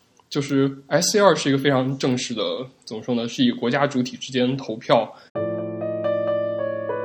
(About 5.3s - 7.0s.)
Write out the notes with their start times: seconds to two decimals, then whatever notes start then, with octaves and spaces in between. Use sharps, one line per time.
5.35 A2 F3 A3 D5
5.58 D5
5.81 D#5
6.04 D5
6.27 D5
6.59 C#5
6.89 B4